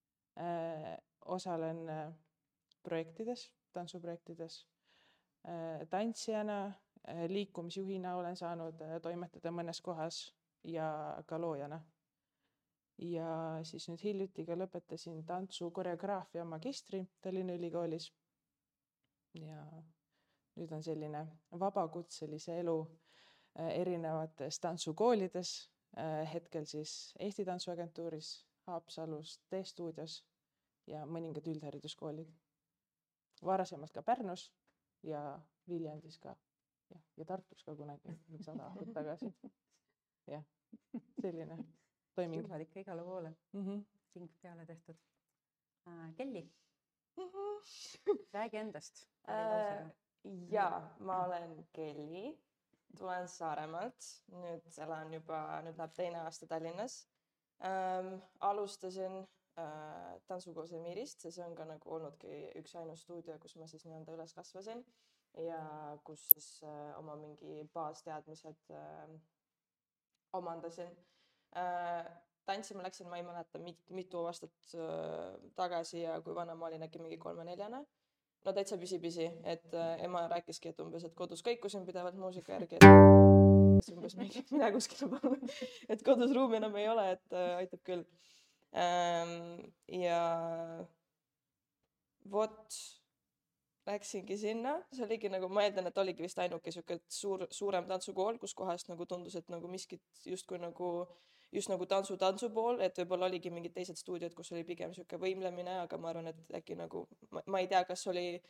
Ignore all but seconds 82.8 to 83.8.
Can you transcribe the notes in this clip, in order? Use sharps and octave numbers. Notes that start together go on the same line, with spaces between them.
G2 G3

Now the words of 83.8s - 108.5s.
et umbes mingi mine kuskile palun et kodus ruumi enam ei ole, et äh, aitab küll ähm,. ja vot läksingi sinna, see oligi nagu, ma eeldan, et oligi vist ainuke sihuke suur, suurem tantsukool, kus kohast nagu tundus, et nagu miskit justkui nagu just nagu tantsu, tantsu pool, et võib-olla oligi mingid teised stuudiod, kus oli pigem sihuke võimlemine, aga ma arvan, et äkki nagu ma, ma ei tea, kas oli